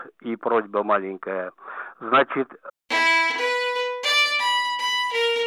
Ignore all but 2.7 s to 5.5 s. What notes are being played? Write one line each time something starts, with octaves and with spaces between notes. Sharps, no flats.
E4
B4
D5
B5
B5
A#4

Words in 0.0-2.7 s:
и просьба маленькая. Значит,